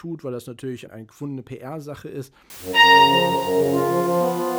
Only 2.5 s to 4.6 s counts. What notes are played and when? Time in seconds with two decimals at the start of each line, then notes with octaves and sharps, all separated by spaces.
2.59 F#2
2.75 F#2 A#5
2.91 C#3
3.07 F3
3.23 F#2
3.40 F#2
3.56 C#3
3.72 F4
3.88 F3
4.04 F3
4.20 B3
4.36 F4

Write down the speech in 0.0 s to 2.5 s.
tut, weil das natürlich eine gefundene PR-Sache ist